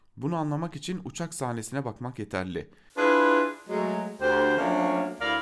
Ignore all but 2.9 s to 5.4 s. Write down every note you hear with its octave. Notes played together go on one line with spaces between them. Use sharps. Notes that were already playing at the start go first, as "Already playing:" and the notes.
D4 E4 F4 G#4 B4
F#3 G#3 A3
D2 G4 C5
F3 F#3 A3 A#3 C#4 D4
D2 E4 A#4 D5 F5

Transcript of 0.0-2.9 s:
Bunu anlamak için uçak sahnesine bakmak yeterli.